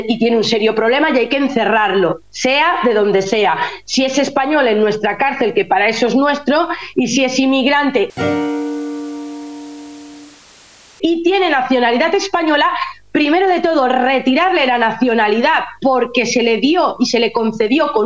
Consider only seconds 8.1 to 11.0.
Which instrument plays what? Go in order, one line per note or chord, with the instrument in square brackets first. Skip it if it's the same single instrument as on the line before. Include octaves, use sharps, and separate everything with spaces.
[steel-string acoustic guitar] D4 D#4 A4 A#4 F5 F#5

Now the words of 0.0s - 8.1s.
tiene un serio problema y hay que encerrarlo, sea de donde sea. Si es español en nuestra cárcel, que para eso es nuestro, y si es inmigrante